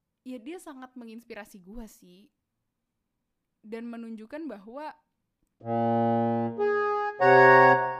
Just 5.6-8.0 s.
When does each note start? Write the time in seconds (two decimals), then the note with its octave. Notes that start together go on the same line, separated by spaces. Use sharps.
5.62 A#2
6.59 G#4
7.21 C3 C#5 F#5 A#5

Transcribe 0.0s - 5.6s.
ya dia sangat menginspirasi gue sih. Dan menunjukkan bahwa